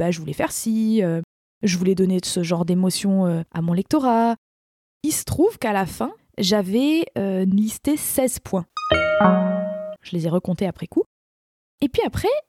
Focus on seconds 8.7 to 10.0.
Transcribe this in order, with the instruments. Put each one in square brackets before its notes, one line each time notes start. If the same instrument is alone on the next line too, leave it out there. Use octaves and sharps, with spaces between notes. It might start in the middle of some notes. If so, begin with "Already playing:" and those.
[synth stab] D#6
[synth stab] E2 C#7 [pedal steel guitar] D#5 F6
[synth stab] F#3 G#3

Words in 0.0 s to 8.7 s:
bah je voulais faire ci, je voulais donner ce genre d'émotion à mon lectorat. Il se trouve qu'à la fin, j'avais euh, listé 16 points.